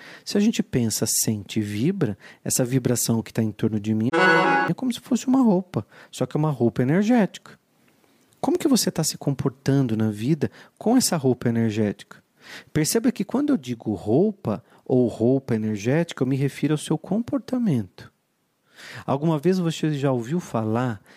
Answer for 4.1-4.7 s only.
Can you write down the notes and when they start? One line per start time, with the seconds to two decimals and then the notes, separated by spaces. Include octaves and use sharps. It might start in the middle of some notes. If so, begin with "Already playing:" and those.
4.13 E3
4.18 F#3 F#6
4.27 E3
4.36 F#3
4.45 C#4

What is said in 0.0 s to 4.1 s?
Se a gente pensa, sente e vibra, essa vibração que está em torno de mim